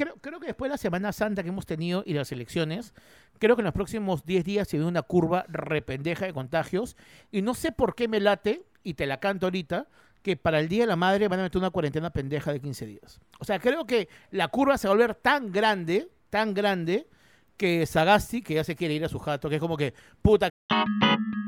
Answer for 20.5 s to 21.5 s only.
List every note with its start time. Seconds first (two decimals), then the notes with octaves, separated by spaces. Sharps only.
20.71 G#3 A3 D#4 F#4
20.86 G#3
21.01 D#3 F#3 A3 C#4 G#4 B4
21.33 G#3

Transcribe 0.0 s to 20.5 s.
creo, creo que después de la Semana Santa que hemos tenido y las elecciones, creo que en los próximos 10 días se ve una curva rependeja de contagios. Y no sé por qué me late, y te la canto ahorita, que para el Día de la Madre van a meter una cuarentena pendeja de 15 días. O sea, creo que la curva se va a volver tan grande, tan grande, que Sagasti, que ya se quiere ir a su jato, que es como que, puta,